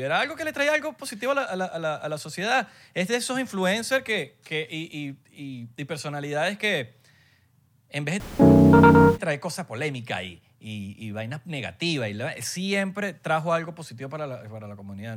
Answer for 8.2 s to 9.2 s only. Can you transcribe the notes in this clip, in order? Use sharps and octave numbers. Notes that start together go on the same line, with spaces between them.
F#2 D#3 F#3 A3 C#4
A#4
A#4
A#4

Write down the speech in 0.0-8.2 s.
era algo que le traía algo positivo a la, a la- a la- sociedad. Es de esos influencers que, que, y, y- y- y personalidades que en vez de